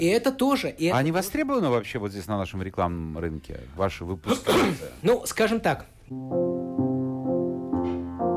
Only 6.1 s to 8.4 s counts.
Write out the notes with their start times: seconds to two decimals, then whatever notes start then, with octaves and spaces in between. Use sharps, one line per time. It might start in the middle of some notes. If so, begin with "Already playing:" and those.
Already playing: C3
6.31 F3 C4
6.78 C3
7.25 F3 C4
7.73 F2
8.19 F3 A#3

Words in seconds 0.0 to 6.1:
И это тоже. и А это они тоже- востребованы вообще вот здесь на нашем рекламном рынке? Ваши выпускницы? Ну, скажем так,